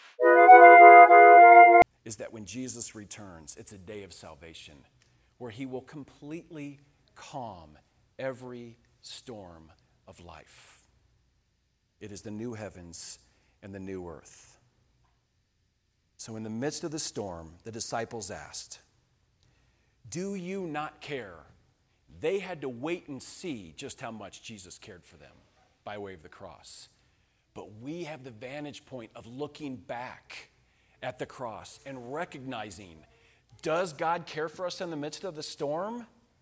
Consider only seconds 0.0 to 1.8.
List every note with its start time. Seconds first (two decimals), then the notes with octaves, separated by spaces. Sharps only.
0.18 F4 G#4 B4 D#5
0.34 F5
0.46 F4 G#4 B4 F#5
0.58 F5
0.77 F4 G#4 B4
1.06 F4 G#4 B4 F5
1.35 F4 A#4
1.64 F4 A#4